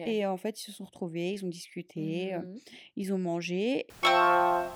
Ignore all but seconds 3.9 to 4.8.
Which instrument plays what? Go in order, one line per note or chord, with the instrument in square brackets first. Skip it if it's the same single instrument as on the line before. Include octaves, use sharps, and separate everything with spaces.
[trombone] F3 [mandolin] C4 E5 C#6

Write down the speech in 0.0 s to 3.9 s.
Et en fait, ils se sont retrouvés, ils ont discuté, Mhm. ils ont mangé.